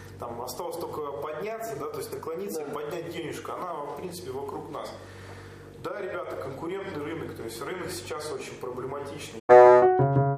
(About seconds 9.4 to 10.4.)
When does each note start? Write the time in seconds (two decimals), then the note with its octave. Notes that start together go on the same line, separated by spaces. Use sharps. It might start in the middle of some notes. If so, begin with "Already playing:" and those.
9.49 B2 F#4
9.66 F#4
9.82 F#4
9.99 C#3
10.16 C#3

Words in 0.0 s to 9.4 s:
там осталось только подняться, да, то есть наклониться и поднять денежку, она, в принципе, вокруг нас. Да, ребята, конкурентный рынок, то есть рынок сейчас очень проблематичный.